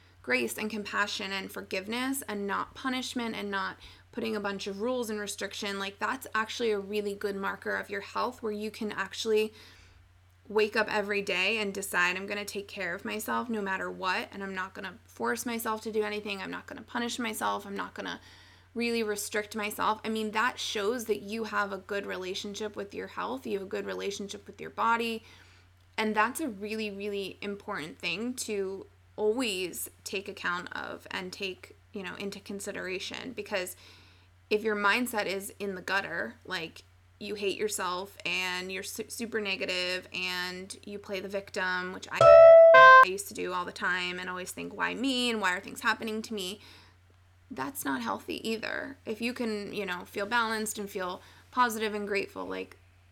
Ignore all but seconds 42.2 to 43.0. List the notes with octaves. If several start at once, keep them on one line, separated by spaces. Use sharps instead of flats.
E5
C5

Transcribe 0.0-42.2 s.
grace and compassion and forgiveness and not punishment and not putting a bunch of rules and restriction like that's actually a really good marker of your health where you can actually wake up every day and decide I'm going to take care of myself no matter what and I'm not going to force myself to do anything I'm not going to punish myself I'm not going to really restrict myself. I mean, that shows that you have a good relationship with your health, you have a good relationship with your body. And that's a really, really important thing to always take account of and take, you know, into consideration because if your mindset is in the gutter, like you hate yourself and you're su- super negative and you play the victim, which I